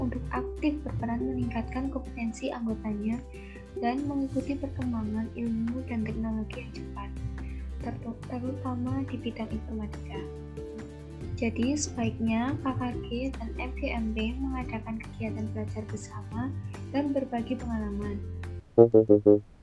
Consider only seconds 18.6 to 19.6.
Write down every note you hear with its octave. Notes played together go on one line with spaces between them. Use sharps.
A#2
A2
G#2
G#2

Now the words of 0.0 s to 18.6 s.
untuk aktif berperan meningkatkan kompetensi anggotanya dan mengikuti perkembangan ilmu dan teknologi yang cepat, terutama di bidang informatika. Jadi sebaiknya KKG dan MGMB mengadakan kegiatan belajar bersama dan berbagi pengalaman.